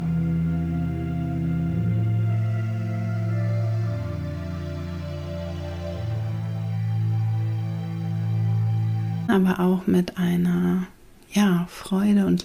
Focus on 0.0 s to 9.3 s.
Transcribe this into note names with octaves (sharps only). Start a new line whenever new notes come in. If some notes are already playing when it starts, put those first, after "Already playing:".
Already playing: E2 C3 E3 F5
F5
A2 F3
E5
D5
F2 D3 F3
E5
G5
A2 E3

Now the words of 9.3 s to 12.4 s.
aber auch mit einer ja, Freude und